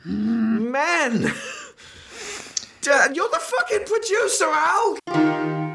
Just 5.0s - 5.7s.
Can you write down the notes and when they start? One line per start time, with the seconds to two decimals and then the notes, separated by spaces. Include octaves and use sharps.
5.07 F4
5.11 G4
5.14 D#3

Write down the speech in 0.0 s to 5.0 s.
Men! Dad, you're the fucking producer, Al!